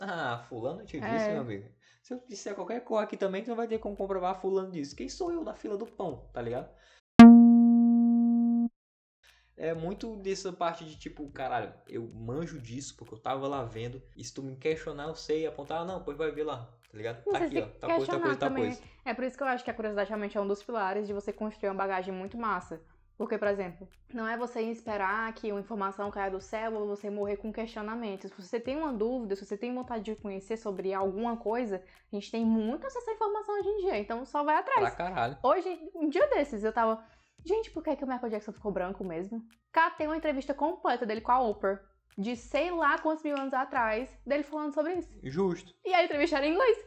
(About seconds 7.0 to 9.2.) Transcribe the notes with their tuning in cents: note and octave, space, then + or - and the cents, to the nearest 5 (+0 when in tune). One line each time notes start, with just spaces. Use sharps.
A#3 +15